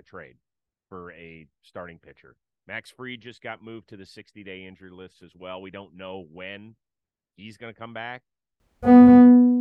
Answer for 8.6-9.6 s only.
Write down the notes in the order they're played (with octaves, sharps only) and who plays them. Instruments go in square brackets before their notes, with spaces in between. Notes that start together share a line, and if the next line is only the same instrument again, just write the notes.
[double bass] B3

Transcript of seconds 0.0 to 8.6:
a trade for a starting pitcher. Max Fried just got moved to the 60 day injury list as well. We don't know when he's going to come back.